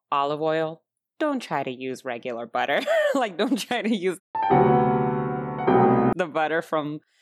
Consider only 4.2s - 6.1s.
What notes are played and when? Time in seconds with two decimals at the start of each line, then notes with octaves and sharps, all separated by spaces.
4.35 A5
4.43 G5
4.50 D2 C3 F#3 B3 F#5
5.58 F#5
5.67 C2 B2 F#3 A3 G5